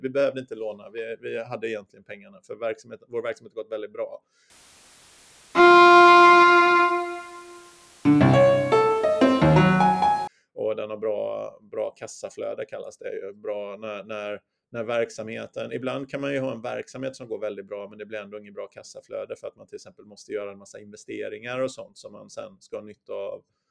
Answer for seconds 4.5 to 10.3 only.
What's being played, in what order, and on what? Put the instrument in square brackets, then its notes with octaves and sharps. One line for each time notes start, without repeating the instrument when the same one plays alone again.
[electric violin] F4
[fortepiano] D3
C2
C#5
A4
D#5
C4
D#2
F#3
G#5
G#5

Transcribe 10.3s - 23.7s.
Och den har bra, bra kassaflöde kallas det ju. Bra när, när när verksamheten, ibland kan man ju ha en verksamhet som går väldigt bra men det blir ändå inget bra kassaflöde för att man till exempel måste göra en massa investeringar och sånt som man sen ska ha nytta av